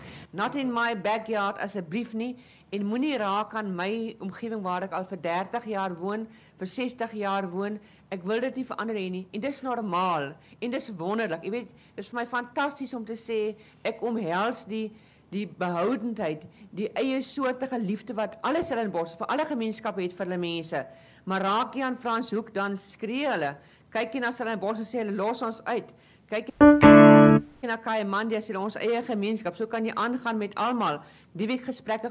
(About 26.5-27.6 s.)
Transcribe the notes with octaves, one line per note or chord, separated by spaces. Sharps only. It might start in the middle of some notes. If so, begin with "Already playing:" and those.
D4
D3 A3 D4 E4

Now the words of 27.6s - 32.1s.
jy na Kaimandia sê ons eie gemeenskap. So kan jy aangaan met almal. Die week gesprekke